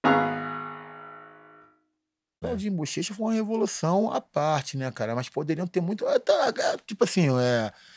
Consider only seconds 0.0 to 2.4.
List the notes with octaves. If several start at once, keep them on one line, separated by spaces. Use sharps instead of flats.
G#1 B3 G#4 F5 A#5 C#6